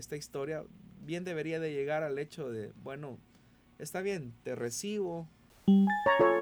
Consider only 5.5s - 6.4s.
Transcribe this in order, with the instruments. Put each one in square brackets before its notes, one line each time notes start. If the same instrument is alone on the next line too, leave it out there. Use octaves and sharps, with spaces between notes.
[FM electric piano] G3
G#5 A6
[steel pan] C#5 A#5
F4 A4 C#5